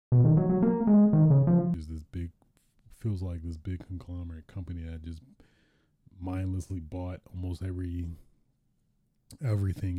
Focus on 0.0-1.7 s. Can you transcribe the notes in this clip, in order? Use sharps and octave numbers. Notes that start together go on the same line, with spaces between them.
B2
D#3
F#3
F#3
A#3
G#3
D#3
C#3
F3